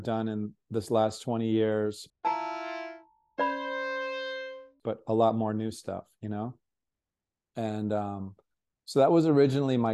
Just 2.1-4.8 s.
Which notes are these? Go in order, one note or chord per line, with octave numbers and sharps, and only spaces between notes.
E4 F4 A5 A#5
C#4 C5 D5 B5